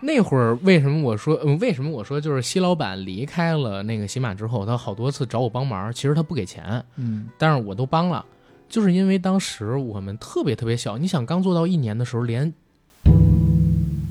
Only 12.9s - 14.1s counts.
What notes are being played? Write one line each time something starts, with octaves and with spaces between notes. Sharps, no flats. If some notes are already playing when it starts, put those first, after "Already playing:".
D2 G#2 E3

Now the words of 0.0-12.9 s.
那会儿为什么我说，嗯，为什么我说就是西老板离开了那个喜马之后，他好多次找我帮忙，其实他不给钱，嗯但是我都帮了，就是因为当时我们特别特别小，你想刚做到一年的时候，连